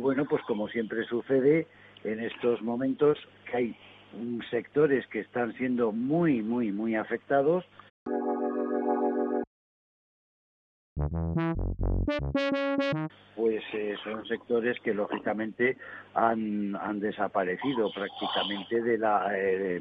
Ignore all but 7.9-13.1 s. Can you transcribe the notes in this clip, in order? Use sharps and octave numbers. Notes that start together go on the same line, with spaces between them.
B3 D4 F#4 G#4
D2
E2
E3
F#1
F#1
D4
C#2
C#4
C#4
C#4
D#3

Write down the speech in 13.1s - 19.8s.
pues eh, son sectores que lógicamente han, han desaparecido prácticamente de la, eh,